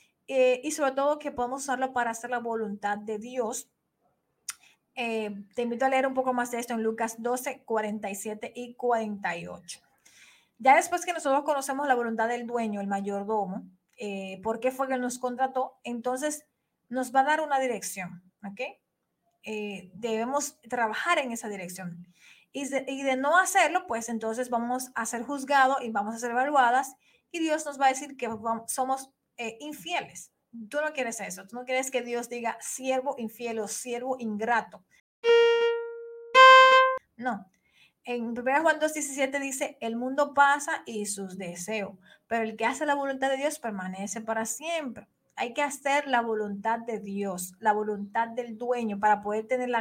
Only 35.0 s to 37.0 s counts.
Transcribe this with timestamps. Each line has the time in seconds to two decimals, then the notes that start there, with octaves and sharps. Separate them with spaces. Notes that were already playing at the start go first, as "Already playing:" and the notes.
35.24 A#4
36.35 C5